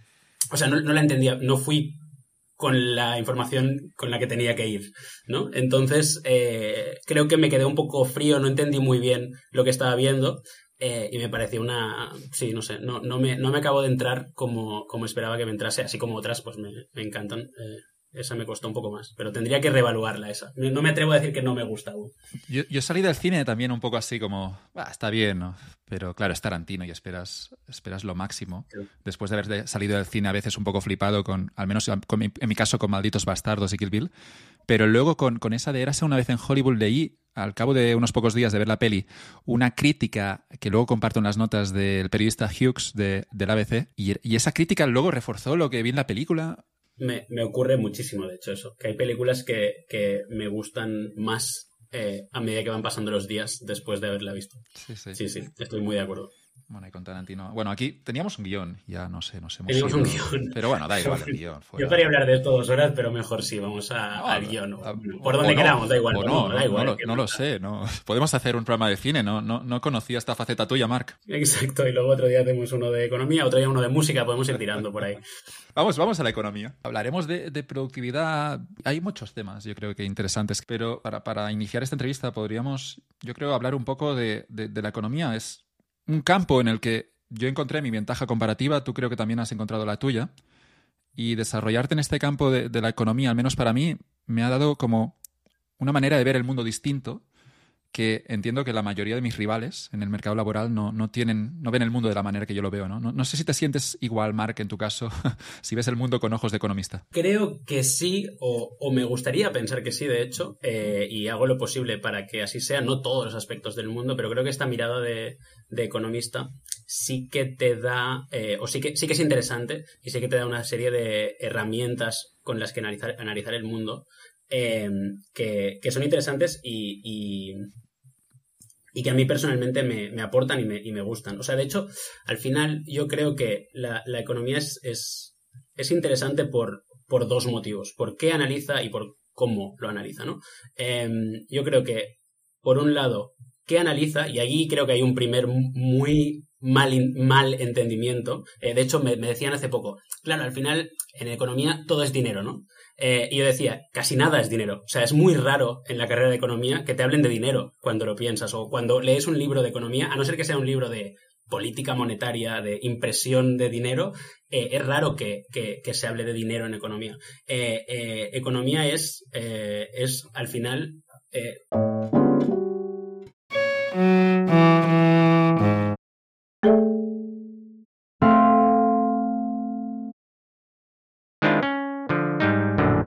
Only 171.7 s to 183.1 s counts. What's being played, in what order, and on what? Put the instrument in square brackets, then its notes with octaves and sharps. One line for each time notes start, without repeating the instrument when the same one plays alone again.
[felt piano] A2 C#5 D#5
D3 G3 G#3 B3 C#4 F4
G3 F#4
[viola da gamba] C#5
F#3
E3
E3
G#2
[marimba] A3 G#4 A4 D5 E5
[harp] A3 C4 F5
[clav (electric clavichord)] D#3 G#3 C4 D4 E4 F4
C#4
D3 F3
G#2 G3 D#4
A#1 F#2 A2 D3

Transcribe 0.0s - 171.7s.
O sea, no, la entendía, no fui con la información con la que tenía que ir, ¿no? Entonces, eh, creo que me quedé un poco frío, no entendí muy bien lo que estaba viendo. Eh, y me pareció una. Sí, no sé, no, no, me, no me acabo de entrar como, como esperaba que me entrase, así como otras, pues me, me encantan. Eh, esa me costó un poco más, pero tendría que reevaluarla esa. No me atrevo a decir que no me gusta aún. Yo, yo salí del cine también un poco así como, está bien, ¿no? Pero claro, es Tarantino y esperas, esperas lo máximo. Después de haber salido del cine a veces un poco flipado con, al menos en mi caso, con Malditos Bastardos y Kill Bill. Pero luego con, con esa de Érase una vez en Hollywood leí, al cabo de unos pocos días de ver la peli, una crítica que luego comparto en las notas del periodista Hughes de, del ABC. Y, y esa crítica luego reforzó lo que vi en la película me, me ocurre muchísimo, de hecho, eso. Que hay películas que, que me gustan más eh, a medida que van pasando los días después de haberla visto. Sí, sí. Sí, sí, estoy muy de acuerdo. Bueno, y con Tarantino. Bueno, aquí teníamos un guion, ya no sé, no sé. Teníamos un guion. Pero bueno, da igual el guion. Yo quería hablar de esto dos horas, pero mejor sí, vamos a, al guion. por donde queramos, da igual. no, da igual no, lo sé, no. Podemos hacer un programa de cine, no, no, no conocía esta faceta tuya, Marc. Exacto, y luego otro día tenemos uno de economía, otro día uno de música, podemos ir tirando por ahí. vamos, vamos a la economía. Hablaremos de, de, productividad. Hay muchos temas, yo creo que interesantes, pero para, para iniciar esta entrevista podríamos, yo creo, hablar un poco de, de, de la economía. Es un campo en el que yo encontré mi ventaja comparativa, tú creo que también has encontrado la tuya. Y desarrollarte en este campo de, la economía, al menos para mí, me ha dado como una manera de ver el mundo distinto que entiendo que la mayoría de mis rivales en el mercado laboral no, no, tienen, no ven el mundo de la manera que yo lo veo. ¿no? No, sé si te sientes igual, Mark, en tu caso, si ves el mundo con ojos de economista. Creo que sí, o, o me gustaría pensar que sí, de hecho, eh, y hago lo posible para que así sea, no todos los aspectos del mundo, pero creo que esta mirada de, de economista sí que te da, eh, o sí que, sí que es interesante, y sí que te da una serie de herramientas con las que analizar, analizar el mundo. Eh, que, que, son interesantes y, y, y que a mí personalmente me, me aportan y me, y me, gustan. O sea, de hecho, al final yo creo que la, la economía es, es, es, interesante por, por dos motivos. Por qué analiza y por cómo lo analiza, ¿no? Eh, yo creo que, por un lado, qué analiza, y allí creo que hay un primer muy mal, mal entendimiento. Eh, de hecho, me, decían hace poco, claro, al final en economía todo es dinero, ¿no? Eh, y yo decía, casi nada es dinero. O sea, es muy raro en la carrera de economía que te hablen de dinero cuando lo piensas o cuando lees un libro de economía, a no ser que sea un libro de política monetaria, de impresión de dinero, eh, es raro que, que, se hable de dinero en economía. Eh, economía es, es, al final,